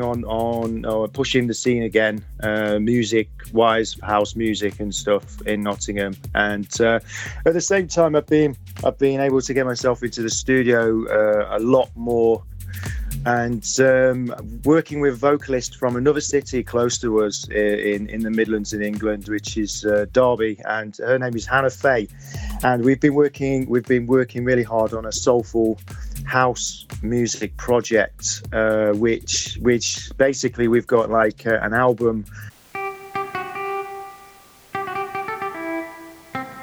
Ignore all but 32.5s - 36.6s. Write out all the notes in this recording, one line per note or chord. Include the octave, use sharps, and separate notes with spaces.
G4
G4
F#4
G4
G4
F#4
G4
G4
A4
G4
E4
C4